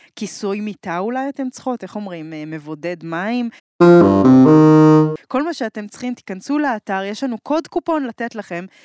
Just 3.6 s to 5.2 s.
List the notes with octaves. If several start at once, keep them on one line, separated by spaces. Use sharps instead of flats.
F3
G2
C3
D#3